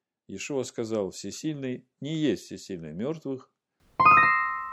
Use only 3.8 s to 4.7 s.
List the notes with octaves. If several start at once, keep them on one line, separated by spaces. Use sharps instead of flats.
C6
D#6
E6
A#6
C7